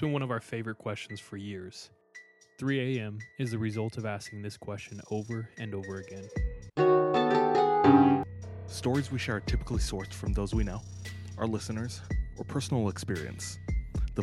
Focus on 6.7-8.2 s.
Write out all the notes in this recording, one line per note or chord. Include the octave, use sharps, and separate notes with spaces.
D#3 F#4 C#5
B3 A4 A5
G4 A4
G#4 F#5
G2 C#3 G4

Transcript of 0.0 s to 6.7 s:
been one of our favorite questions for years. 3 a.m. is the result of asking this question over and over again.